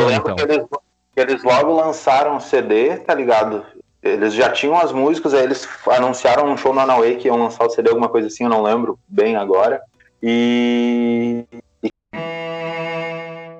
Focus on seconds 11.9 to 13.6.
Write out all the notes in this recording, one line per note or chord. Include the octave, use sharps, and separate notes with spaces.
E3